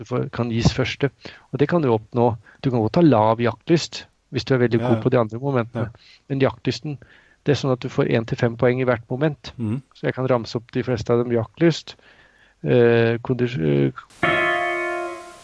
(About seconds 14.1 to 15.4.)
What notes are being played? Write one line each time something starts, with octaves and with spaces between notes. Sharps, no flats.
F4 C#5 D#5 E5